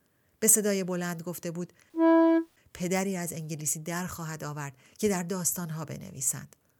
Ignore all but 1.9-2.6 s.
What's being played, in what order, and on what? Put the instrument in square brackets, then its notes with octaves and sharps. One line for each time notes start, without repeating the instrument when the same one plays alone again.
[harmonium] E4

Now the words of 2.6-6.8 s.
پدری از انگلیسی در خواهد آورد که در داستانها بنویسند